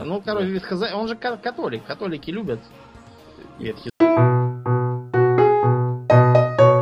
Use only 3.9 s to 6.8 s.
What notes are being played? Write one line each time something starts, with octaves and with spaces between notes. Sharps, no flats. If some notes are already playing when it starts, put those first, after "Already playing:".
E4
B2
B2
B2 F#4
G#4
B2
B2 D#5
D#5
B2 C#5